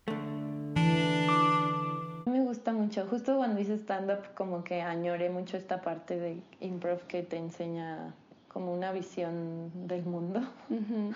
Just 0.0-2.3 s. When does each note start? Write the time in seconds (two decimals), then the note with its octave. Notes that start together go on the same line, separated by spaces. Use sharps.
0.08 D3 A3
0.76 E3 D4
1.29 D6